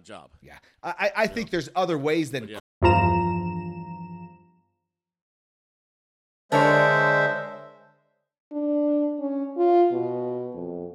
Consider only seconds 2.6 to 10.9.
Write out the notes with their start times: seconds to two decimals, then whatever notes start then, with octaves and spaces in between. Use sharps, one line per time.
2.82 E2 G2 F3 A#5 E7
6.52 D3 G#3 D4 A#4 C5 C#5 E5
8.53 D4
9.20 C#4
9.58 F4
9.92 B2
10.54 F2